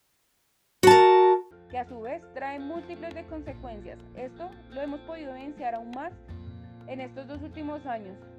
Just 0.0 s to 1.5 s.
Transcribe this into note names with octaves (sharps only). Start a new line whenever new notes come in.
F#4 A#4 A5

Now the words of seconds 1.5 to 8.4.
que a su vez trae múltiples de consecuencias. Esto lo hemos podido evidenciar aún más en estos dos últimos años,